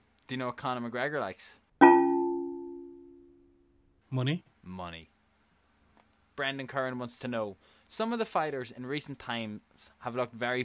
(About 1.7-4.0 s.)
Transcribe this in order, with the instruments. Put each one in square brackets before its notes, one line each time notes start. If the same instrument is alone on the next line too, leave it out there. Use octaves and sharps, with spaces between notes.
[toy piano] C#4 F4 A5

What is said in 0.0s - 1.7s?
Do you know what Conor McGregor likes?